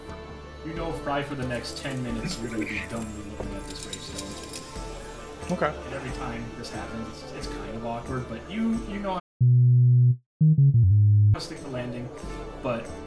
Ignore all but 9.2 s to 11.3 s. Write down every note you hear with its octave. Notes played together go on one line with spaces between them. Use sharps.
B2
D#3
C#3
A#2
F#2
G#2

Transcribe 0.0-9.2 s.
You know, probably for the next ten minutes, you're going to be dumbly looking at this gravestone. Okay. And every time this happens, it's, it's kind of awkward, but you you know how